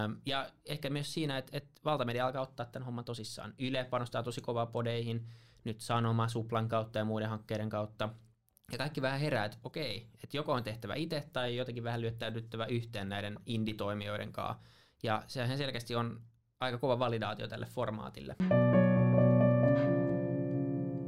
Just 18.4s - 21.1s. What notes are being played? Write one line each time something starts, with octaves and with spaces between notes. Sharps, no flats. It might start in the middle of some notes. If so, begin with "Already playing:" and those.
Already playing: F#3
B2 D5
F#3 C#5
B2 C#5
C#5
B2 D5
F#3 D5
C#3 D5
F3
F3
C#3
C#3
F3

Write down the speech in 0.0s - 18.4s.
ja ehkä myös siinä, että, että valtamedia alkaa ottaa tämän homman tosissaan. Yle panostaa tosi kovaa podeihin, nyt Sanoma, Suplan kautta ja muiden hankkeiden kautta. Ja kaikki vähän herää, että okei, että joko on tehtävä itse tai jotenkin vähän lyöttäydyttävä yhteen näiden indie-toimijoiden kanssa. Ja sehän selkeästi on aika kova validaatio tälle formaatille.